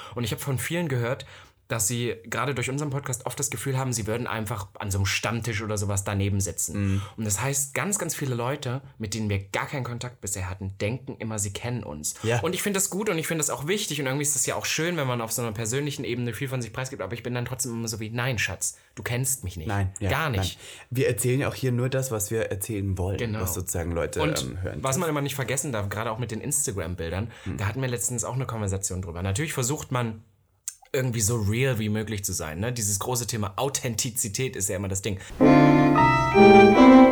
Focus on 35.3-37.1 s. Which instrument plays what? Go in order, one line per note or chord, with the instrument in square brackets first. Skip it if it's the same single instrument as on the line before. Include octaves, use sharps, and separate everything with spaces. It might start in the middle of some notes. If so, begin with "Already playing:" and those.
[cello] D3 F4 [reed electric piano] C4 D#4 A4
[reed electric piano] C2 A#5 D#6 [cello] E5
[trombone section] A2 G#3 G4 [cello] G5
[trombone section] B3 C4 [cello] E4 C5 [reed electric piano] F#4 A#4 D5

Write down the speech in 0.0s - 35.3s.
Und ich habe von vielen gehört, dass sie gerade durch unseren Podcast oft das Gefühl haben, sie würden einfach an so einem Stammtisch oder sowas daneben sitzen. Mhm. Und das heißt, ganz, ganz viele Leute, mit denen wir gar keinen Kontakt bisher hatten, denken immer, sie kennen uns. Ja. Und ich finde das gut und ich finde das auch wichtig und irgendwie ist das ja auch schön, wenn man auf so einer persönlichen Ebene viel von sich preisgibt. Aber ich bin dann trotzdem immer so wie, nein, Schatz, du kennst mich nicht. Nein, ja, Gar nicht. Nein. Wir erzählen ja auch hier nur das, was wir erzählen wollen, Genau. was sozusagen Leute Und ähm, hören. was man immer nicht vergessen darf, gerade auch mit den Instagram-Bildern, Hm. da hatten wir letztens auch eine Konversation drüber. Natürlich versucht man irgendwie so real wie möglich zu sein. Ne? Dieses große Thema Authentizität ist ja immer das Ding.